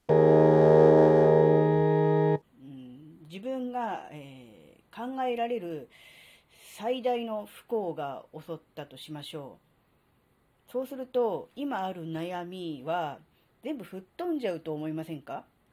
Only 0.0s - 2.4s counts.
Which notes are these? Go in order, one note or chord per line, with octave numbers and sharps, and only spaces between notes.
D#2 D#3 G#4 A#4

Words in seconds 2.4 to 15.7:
うん、自分が、えー考えられる最大の不幸が襲ったとしましょう。そうすると、今ある悩みは全部吹っ飛んじゃうと思いませんか？